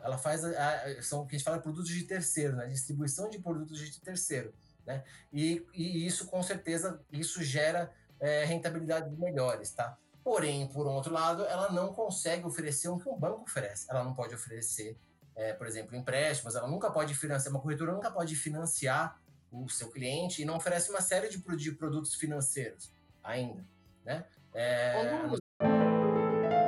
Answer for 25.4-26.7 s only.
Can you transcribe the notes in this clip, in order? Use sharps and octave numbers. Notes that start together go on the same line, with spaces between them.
A2 E3 A3 C4 D5
D5
B4
G#4
A4
A4
E5
F5